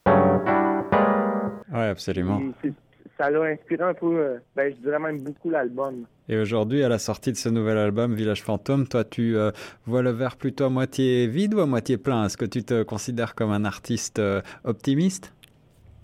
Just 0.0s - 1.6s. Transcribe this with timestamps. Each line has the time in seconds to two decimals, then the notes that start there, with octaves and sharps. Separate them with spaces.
0.06 G2 C#3 F#3 A3 C#4
0.46 G3 D4 E4 F#4
0.92 G3 G#3 A#3 B4 C#5 D5